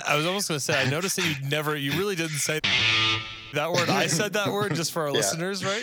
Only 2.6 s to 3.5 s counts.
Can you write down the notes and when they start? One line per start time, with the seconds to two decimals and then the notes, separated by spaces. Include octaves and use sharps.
2.64 G2
2.72 B2
2.79 A2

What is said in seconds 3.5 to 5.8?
that word. I said that word just for our yeah. listeners, right?